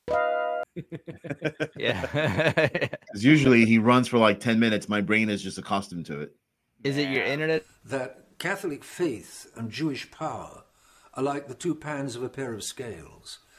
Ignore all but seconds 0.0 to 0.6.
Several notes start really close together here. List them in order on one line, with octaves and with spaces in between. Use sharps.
B4 D#5 F5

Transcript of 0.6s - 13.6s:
yeah. Because usually he runs for like 10 minutes. My brain is just accustomed to it. Is it your internet? That Catholic faith and Jewish power are like the two pans of a pair of scales.